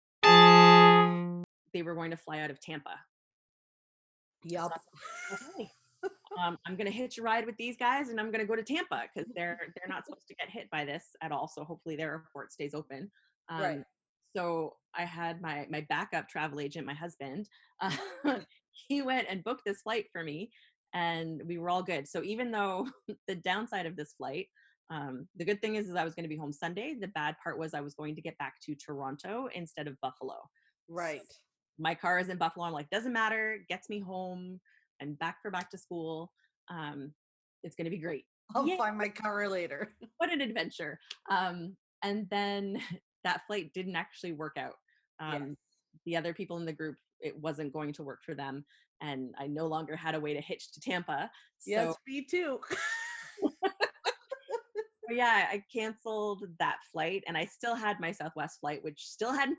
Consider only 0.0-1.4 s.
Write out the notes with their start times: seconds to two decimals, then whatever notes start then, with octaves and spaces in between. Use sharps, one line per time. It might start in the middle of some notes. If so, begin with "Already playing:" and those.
0.24 F3 G#4 A5